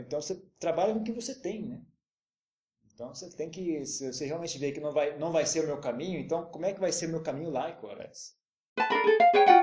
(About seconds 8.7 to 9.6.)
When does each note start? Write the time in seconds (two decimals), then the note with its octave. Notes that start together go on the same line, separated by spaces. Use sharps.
8.77 B4 A5
8.90 D4 A4 A#4 B5
9.04 G#4 A4
9.20 F5
9.33 G#4 B4 C#5 G5
9.46 F4 F#4 F#5 G5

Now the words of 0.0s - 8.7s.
Então você trabalha com o que você tem, né? Então você tem que, se você realmente vê que não vai, não vai ser o meu caminho, então como é que vai ser o meu caminho laico, Horácio?